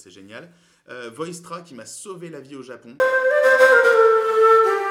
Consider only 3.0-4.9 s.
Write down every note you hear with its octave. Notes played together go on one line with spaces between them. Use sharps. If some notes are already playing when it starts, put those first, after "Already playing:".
Already playing: C5
D5
C5
C5
A#4
A#4
A4
G4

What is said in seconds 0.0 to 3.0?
c'est génial. Euh, Voistra, qui m'a sauvé la vie au Japon.